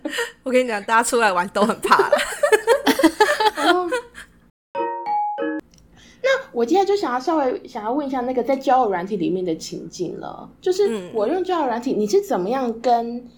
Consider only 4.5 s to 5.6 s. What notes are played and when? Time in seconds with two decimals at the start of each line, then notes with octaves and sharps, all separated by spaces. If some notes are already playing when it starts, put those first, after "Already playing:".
4.75 F4 A#4 C#5 A#5
5.06 G#5
5.38 D#4 A#4 C#5